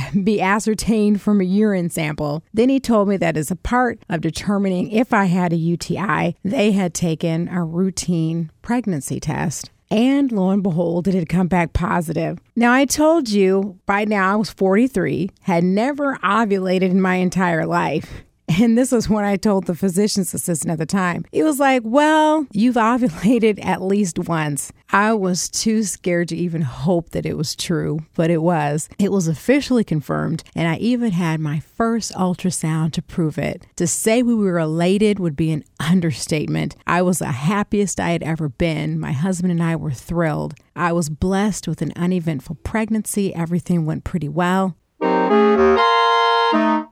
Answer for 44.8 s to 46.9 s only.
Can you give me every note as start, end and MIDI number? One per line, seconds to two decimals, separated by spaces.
45.02 45.26 54
45.02 45.26 60
45.02 45.26 63
45.02 45.26 67
45.02 45.26 70
45.02 45.26 72
45.29 45.56 57
45.29 45.56 61
45.29 45.56 68
45.56 45.75 39
45.76 46.49 70
45.76 46.49 77
45.76 46.49 80
45.76 46.49 82
45.76 46.49 84
46.53 46.78 57
46.53 46.78 63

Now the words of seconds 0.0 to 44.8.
be ascertained from a urine sample. Then he told me that as a part of determining if I had a UTI, they had taken a routine pregnancy test. And lo and behold, it had come back positive. Now, I told you by now I was 43, had never ovulated in my entire life. And this was when I told the physician's assistant at the time. He was like, Well, you've ovulated at least once. I was too scared to even hope that it was true, but it was. It was officially confirmed, and I even had my first ultrasound to prove it. To say we were elated would be an understatement. I was the happiest I had ever been. My husband and I were thrilled. I was blessed with an uneventful pregnancy. Everything went pretty well.